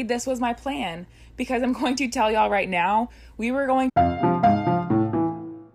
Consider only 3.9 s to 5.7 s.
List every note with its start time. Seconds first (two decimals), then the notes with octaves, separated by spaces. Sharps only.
3.96 F2 F5
4.20 C3 F3
4.43 G#2 F5
4.67 F3
4.90 A2
5.13 E3